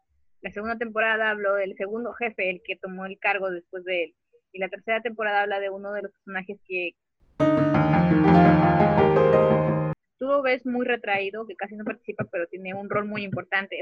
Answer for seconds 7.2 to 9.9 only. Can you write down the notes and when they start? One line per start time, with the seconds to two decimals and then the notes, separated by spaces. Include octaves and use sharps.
7.40 D3 D#4
7.57 D3
7.74 D#2
7.93 F2
8.11 D#3
8.24 F2 G4
8.34 F4
8.45 D#2 D#4
8.62 D#2 F4
8.80 G#3
8.97 D#2 G4 A#4
9.15 A#3 G#4 C5
9.33 D#2 C5 D#5
9.51 D#2
9.68 D#2